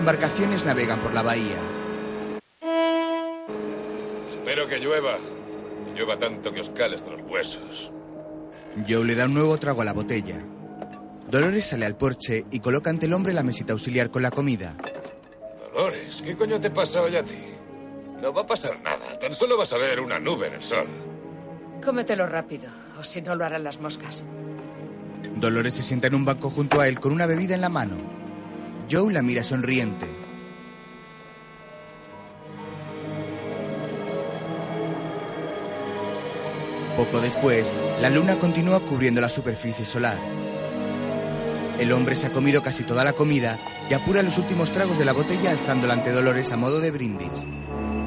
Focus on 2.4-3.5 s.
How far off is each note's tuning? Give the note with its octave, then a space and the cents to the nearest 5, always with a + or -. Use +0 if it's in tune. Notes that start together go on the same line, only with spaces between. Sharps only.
E4 -10